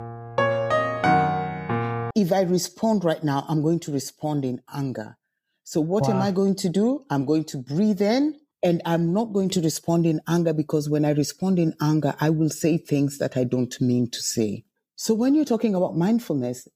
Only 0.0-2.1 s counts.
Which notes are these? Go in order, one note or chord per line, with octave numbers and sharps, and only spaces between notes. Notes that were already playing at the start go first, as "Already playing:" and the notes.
Already playing: A#2
A#2 C#5
D#5
F#2 D#3 F#5
A#2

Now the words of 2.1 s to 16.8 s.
if I respond right now, I'm going to respond in anger. So what wow. am I going to do? I'm going to breathe in and I'm not going to respond in anger because when I respond in anger, I will say things that I don't mean to say. So when you're talking about mindfulness,